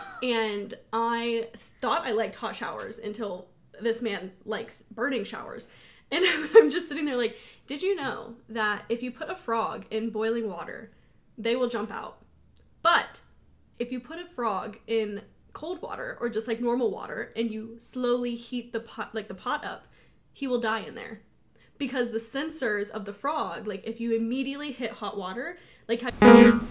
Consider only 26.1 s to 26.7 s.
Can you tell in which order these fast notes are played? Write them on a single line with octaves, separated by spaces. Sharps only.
G#3 B3 A#3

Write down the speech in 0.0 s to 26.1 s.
and I thought I liked hot showers until this man likes burning showers. And I'm just sitting there like, did you know that if you put a frog in boiling water, they will jump out? But if you put a frog in cold water or just like normal water and you slowly heat the pot like the pot up, he will die in there. Because the sensors of the frog, like if you immediately hit hot water, like how